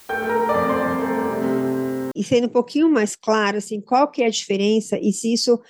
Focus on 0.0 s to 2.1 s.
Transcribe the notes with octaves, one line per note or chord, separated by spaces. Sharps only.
A3 G5 G6
A3
A#4 A#5
A3
D5 D6
F2
F2 C5 C6
F2
A3
A3
C3
C3